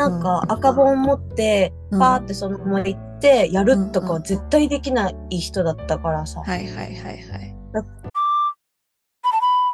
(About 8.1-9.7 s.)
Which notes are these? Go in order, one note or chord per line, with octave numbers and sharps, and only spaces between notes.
D6
B5
A5
B5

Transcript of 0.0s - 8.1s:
なんかうん赤本持って、うん。パーってそのまま行ってやるとか絶対できない人だったからさ。はいはいはいはい。